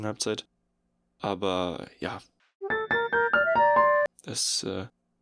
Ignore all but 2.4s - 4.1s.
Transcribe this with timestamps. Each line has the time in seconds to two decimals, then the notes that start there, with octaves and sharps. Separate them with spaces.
2.61 G4
2.70 A4 A6
2.91 A#4 A6
3.12 A#4 G6
3.33 D5 F6
3.45 E5
3.55 D5 A#5
3.76 C6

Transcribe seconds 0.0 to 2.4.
Halbzeit. Aber ja,